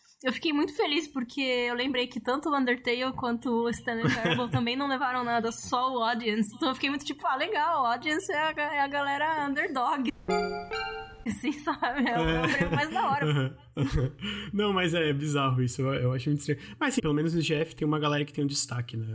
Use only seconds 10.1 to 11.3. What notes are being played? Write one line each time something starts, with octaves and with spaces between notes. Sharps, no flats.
F#3 G#4 F5 D7
A4 G5 F6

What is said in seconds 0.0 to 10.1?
eu fiquei muito feliz porque eu lembrei que tanto o Undertale quanto o Stanley Parable também não levaram nada, só o Audience. Então eu fiquei muito tipo, ah, legal, o Audience é a, é a galera underdog,